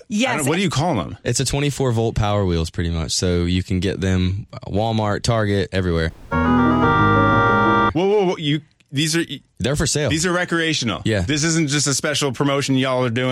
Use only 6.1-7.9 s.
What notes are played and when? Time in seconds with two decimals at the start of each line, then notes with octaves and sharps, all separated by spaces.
6.31 E2 A#4 C#5
6.44 B2 G#4 B4
6.57 G4 A#4
6.65 D#4 E4 G#4
6.81 G#1 G4 A#4
6.99 G#2
7.16 C#4
7.32 A#2
7.49 G#3
7.65 E4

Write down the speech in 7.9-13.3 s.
Whoa, whoa, whoa. You, these are. They're for sale. These are recreational. Yeah. This isn't just a special promotion y'all are doing.